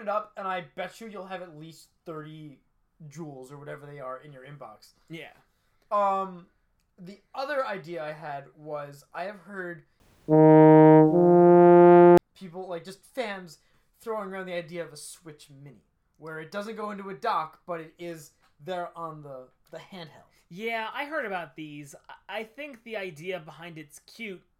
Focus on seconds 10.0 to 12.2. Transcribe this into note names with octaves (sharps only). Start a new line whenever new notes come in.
D#3
F3